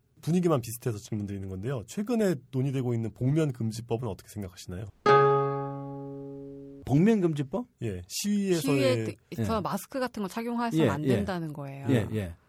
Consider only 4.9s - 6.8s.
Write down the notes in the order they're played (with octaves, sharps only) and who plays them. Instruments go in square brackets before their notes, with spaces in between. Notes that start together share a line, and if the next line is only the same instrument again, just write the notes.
[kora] C#3 G#4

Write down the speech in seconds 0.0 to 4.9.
분위기만 비슷해서 질문 드리는 건데요. 최근에 논의되고 있는 복면 금지법은 어떻게 생각하시나요?